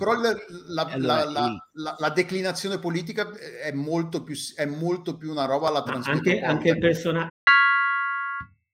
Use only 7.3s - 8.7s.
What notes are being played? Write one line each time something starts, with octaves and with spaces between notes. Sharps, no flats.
C#6 F6 G#6 B6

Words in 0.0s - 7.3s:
però la, la, allora, la, la, declinazione politica è molto più è molto più una roba alla anche, anche il, persona,